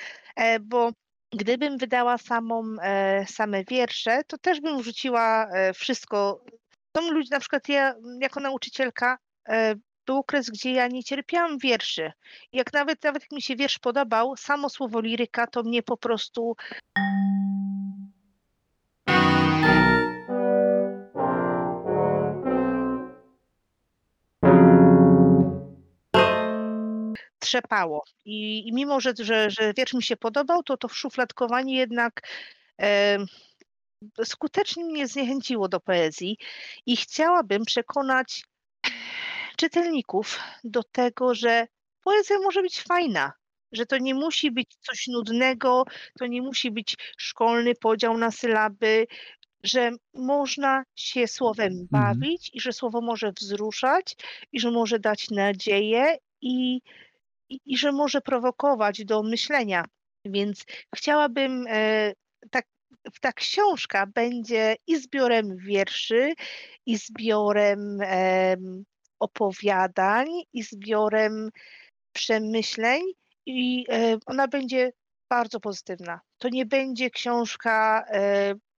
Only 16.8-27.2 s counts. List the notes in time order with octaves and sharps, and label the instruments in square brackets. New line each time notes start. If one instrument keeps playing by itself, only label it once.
[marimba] G3
[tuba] F#2 [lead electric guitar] D#3 [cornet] B3 [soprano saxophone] F#4
[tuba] B1 [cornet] A#4 [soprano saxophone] A5
[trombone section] G3 B3
A#1 F2 C3 C4 D4 A#4
D2 G#2 F#3
B1 C4
[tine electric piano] F2 C#3 F#3
[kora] A3 C5 D#5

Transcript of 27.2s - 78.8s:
trzepało. I, i mimo, że, że, że wiersz mi się podobał, to to szufladkowanie jednak e, skutecznie mnie zniechęciło do poezji i chciałabym przekonać czytelników do tego, że poezja może być fajna, że to nie musi być coś nudnego, to nie musi być szkolny podział na sylaby, że można się słowem mhm. bawić i że słowo może wzruszać i że może dać nadzieję i, i, i że może prowokować do myślenia. Więc chciałabym, e, tak, ta książka będzie i zbiorem wierszy, i zbiorem e, opowiadań, i zbiorem przemyśleń, i e, ona będzie bardzo pozytywna. To nie będzie książka e,